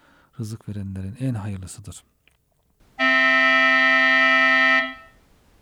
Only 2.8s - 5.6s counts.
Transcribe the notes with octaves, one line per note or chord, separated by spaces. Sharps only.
C4 E5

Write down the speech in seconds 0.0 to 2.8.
rızık verenlerin en hayırlısıdır.